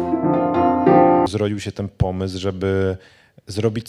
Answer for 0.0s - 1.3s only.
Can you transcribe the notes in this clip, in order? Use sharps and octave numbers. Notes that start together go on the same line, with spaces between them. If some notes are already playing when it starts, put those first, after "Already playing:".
Already playing: F2 F4
E4
D3 F3
F4
F2 F4
D3 F3 G4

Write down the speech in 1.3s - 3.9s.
zrodził się ten pomysł, żeby zrobić